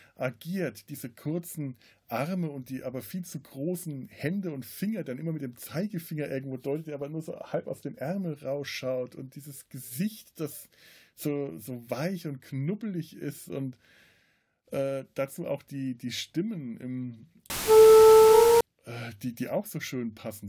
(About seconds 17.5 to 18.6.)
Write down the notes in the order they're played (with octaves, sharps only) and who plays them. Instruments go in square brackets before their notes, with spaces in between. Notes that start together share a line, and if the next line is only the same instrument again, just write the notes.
[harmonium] A4
A#4
A#4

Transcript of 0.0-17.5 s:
agiert, diese kurzen Arme und die aber viel zu großen Hände und Finger, dann immer mit dem Zeigefinger irgendwo deutet, der aber nur so halb aus dem Ärmel rausschaut und dieses Gesicht, das so, so weich und knubbelig ist und äh, dazu auch die, die Stimmen im,